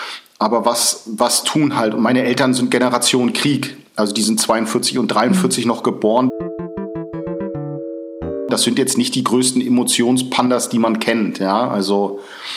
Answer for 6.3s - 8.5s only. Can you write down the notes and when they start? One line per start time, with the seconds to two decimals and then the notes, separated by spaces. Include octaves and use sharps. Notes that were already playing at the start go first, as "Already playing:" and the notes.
Already playing: E4 A4 E5
6.40 F3
6.59 F3
6.77 G3
6.95 E3
7.13 E3 E4 A#4 C#5
7.27 F3
7.40 G3
7.55 D3
8.22 E2 C#4 G4 A#4 D5